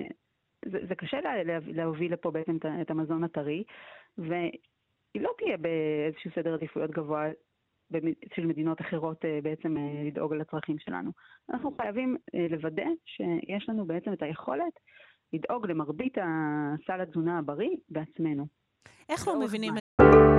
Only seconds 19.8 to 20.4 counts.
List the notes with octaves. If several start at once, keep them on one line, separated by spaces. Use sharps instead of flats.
D2 D3 A3 G4 B4
A4